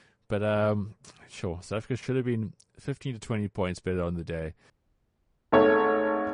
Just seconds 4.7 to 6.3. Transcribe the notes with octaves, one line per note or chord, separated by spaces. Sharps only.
G#1 A3 C#5